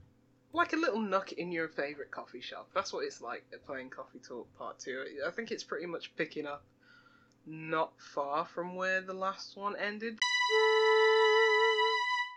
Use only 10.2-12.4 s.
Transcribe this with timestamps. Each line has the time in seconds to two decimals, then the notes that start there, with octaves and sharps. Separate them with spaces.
10.22 B5
10.50 A4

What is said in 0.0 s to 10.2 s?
like a little nook in your favorite coffee shop. That's what it's like playing Coffee Talk Part Two. I think it's pretty much picking up. Not far from where the last one ended.